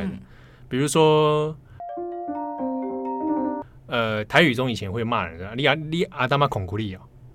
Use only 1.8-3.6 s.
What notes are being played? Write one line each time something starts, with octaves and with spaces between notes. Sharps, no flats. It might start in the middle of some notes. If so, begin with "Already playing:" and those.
Already playing: F5
D5
F4
F5
D4
A#5
C4 D5
G4
C4
A#5
D#4
D4 A#5
C4
D4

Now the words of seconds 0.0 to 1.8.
嗯、比如说，